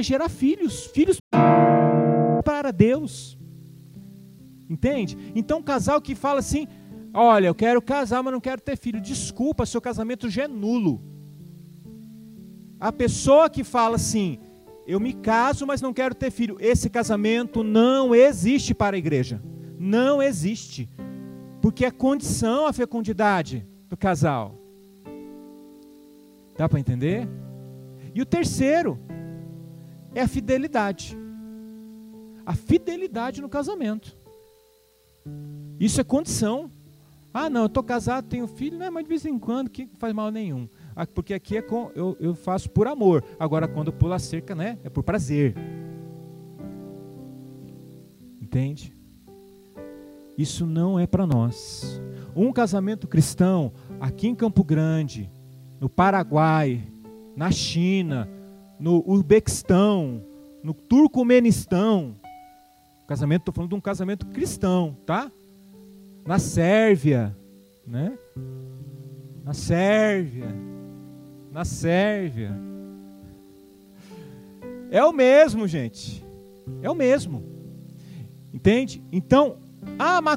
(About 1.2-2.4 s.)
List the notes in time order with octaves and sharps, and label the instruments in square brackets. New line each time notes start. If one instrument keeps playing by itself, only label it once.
[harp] A#2 D3 D#3 A#3 E4